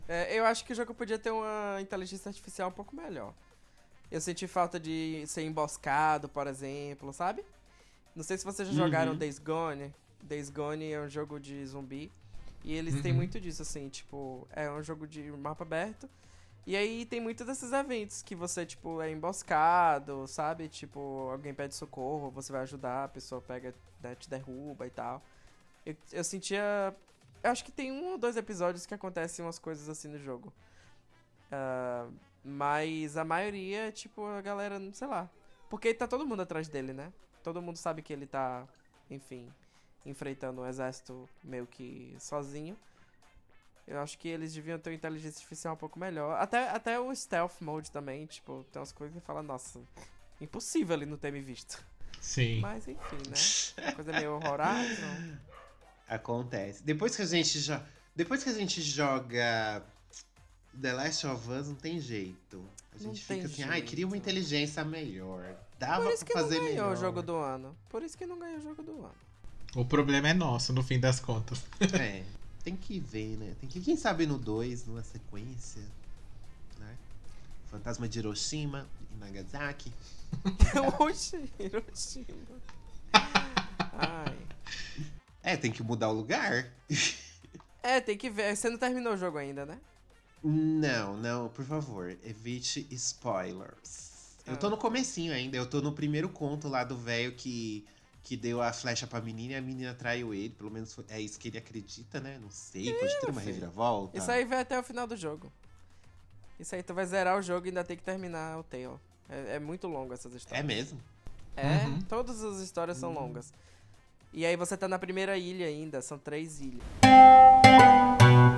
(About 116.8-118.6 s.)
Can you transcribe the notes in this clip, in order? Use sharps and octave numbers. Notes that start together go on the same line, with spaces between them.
C4
C4
B3
B2